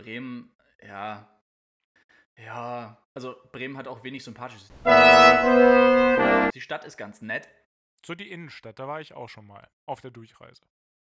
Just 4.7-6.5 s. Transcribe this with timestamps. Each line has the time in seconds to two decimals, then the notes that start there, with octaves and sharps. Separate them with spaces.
4.87 E2 A#2 B3 E4 B4 E5
5.45 B3 C5
6.17 C2 A#3 D4